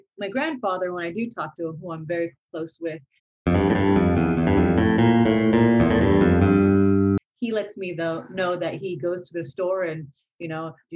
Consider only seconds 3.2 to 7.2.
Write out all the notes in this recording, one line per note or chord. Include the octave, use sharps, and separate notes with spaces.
F2
G2
A2
G2
F2
E2
E2
G2
F2
A2
A#2
A2
A#2
E2
A2
G2
F2
G2